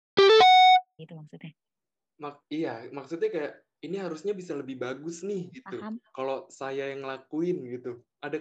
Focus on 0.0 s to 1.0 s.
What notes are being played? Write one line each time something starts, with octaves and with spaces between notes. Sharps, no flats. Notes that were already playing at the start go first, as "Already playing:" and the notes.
G4
A4
F#5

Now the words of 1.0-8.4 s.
gitu maksudnya Mak iya maksudnya kayak ini harusnya bisa lebih bagus nih gitu. Kalau saya yang ngelakuin gitu. Ada